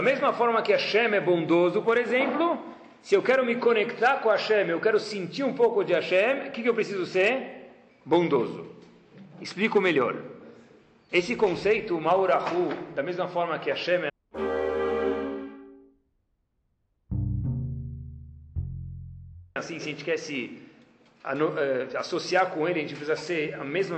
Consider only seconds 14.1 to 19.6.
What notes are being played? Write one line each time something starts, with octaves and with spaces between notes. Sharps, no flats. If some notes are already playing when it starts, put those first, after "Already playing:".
D#2 A3 C#4 G4
B1 G2
D#1 D#2 C3
F1